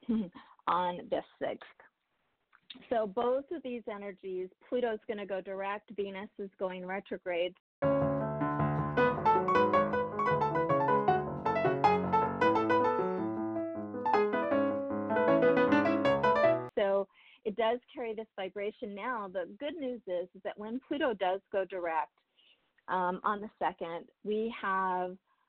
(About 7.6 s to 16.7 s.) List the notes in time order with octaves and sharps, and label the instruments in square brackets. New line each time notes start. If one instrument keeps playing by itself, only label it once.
[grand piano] D2 C#4 C#5
D2
A3
D3
D2
D2
G#1 B3 B4
G#1
A4 A5
F#3
C#6
G#2 B4 B5
G#1 C#5 C#6
G#1 B4 B5
G#3
C#6
B4 B5
D2
A4 A5
E3 B4 B5
C#3 C#5 C#6
A5
G#3 B4 B5
D2 F#4 F#5
F#1
F#1 A4 A5
E5
C#3 F#4 F#5
F#2 G#4 G#5
F#1
A4 A5
F#1
A2 B4 B5
A4 A5
A2
B4 B5
B3 A4 A5
F#3
A2
A2
E4
G#2
B3
A5
G#3 G#4 G#5
B3 E4 B4
D5
G#2 C#4 C#5
C#4
G#2
A3
B4
E3 C#4 C#5
B3 B4
C#4
B3 B4
G#2 D4 D5
C#4 E4 E5
C#2 C#5 C#6
A3 B4 B5
D5
B2 E4 E5